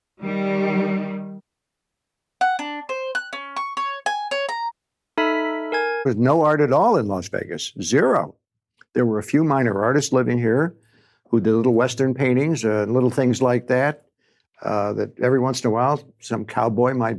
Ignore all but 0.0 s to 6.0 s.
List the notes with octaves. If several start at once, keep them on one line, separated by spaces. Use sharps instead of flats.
D#3 G3
F#5
D4
C5
F#6
C#4
C#6
C#5
G#5
C#5
A#5
D#4 A4 E5 B5 F6 B6
A#4 G#5 G#6